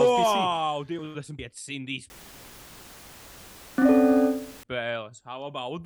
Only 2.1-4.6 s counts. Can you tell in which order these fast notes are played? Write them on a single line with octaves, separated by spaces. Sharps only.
C4 C#4 D5 A4